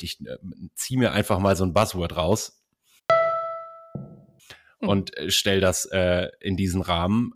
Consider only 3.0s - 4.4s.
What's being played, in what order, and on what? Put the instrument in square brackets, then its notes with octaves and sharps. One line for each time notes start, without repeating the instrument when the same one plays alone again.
[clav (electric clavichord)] E5